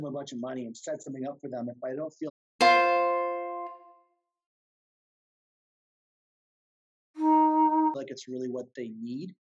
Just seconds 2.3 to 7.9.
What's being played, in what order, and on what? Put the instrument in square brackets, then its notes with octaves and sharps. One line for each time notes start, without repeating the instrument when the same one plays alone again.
[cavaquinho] F4 C5
[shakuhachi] D#4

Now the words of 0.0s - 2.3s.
them a bunch of money and set something up for them if I don't feel